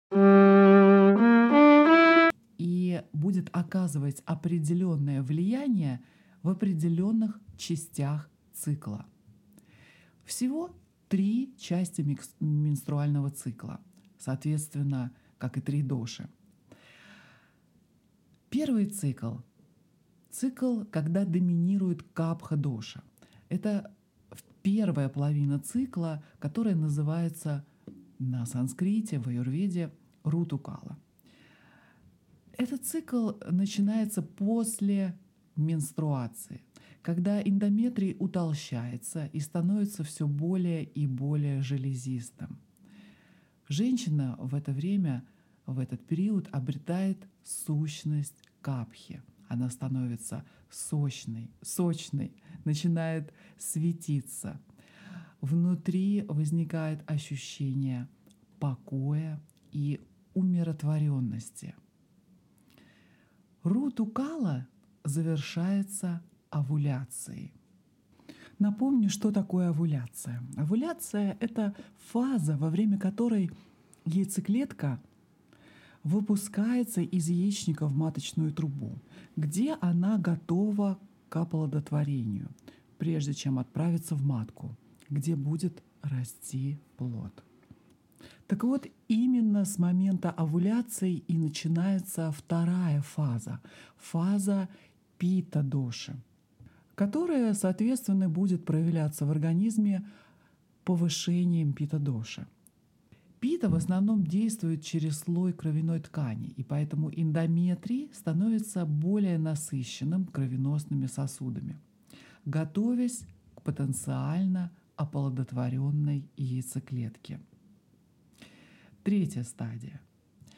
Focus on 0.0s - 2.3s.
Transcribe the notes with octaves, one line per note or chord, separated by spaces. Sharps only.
G3
A#3
D4
E4